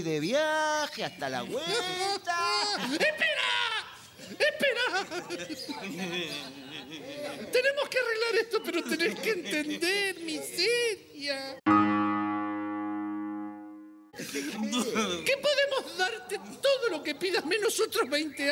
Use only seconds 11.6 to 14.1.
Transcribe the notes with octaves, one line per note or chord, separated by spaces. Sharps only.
G#2 D#6